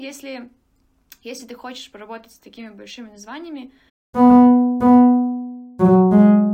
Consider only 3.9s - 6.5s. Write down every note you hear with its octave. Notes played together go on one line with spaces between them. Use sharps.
B3
B3
F#3
G#3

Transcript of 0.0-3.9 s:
если, если ты хочешь поработать с такими большими названиями,